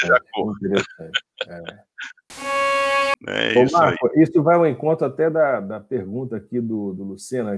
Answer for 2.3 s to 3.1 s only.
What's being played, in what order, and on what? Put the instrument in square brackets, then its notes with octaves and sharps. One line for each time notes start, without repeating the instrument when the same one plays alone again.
[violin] C#4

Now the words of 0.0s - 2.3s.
Veja a cor. Interessante. É.